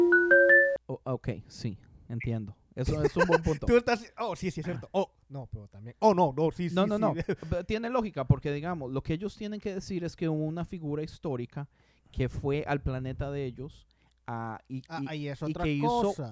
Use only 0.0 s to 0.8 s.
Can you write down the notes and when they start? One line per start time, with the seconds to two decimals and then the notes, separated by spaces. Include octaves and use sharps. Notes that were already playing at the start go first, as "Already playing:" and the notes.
Already playing: F4
0.12 F#6
0.31 C#5 G6
0.49 A6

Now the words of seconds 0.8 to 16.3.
O- ok, sí, entiendo. Eso es un buen punto. Tú estás, oh, sí, sí, es cierto. Oh, no, pero también, oh, no, no, sí, sí, No, no, sí. no. Tiene lógica porque, digamos, lo que ellos tienen que decir es que hubo una figura histórica que fue al planeta de ellos ah, y, Ah, y- ahí es y otra que hizo